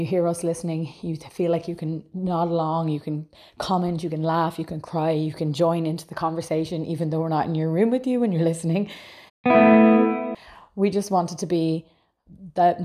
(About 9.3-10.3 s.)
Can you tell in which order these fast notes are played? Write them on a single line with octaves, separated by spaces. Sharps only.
B3 E4 A3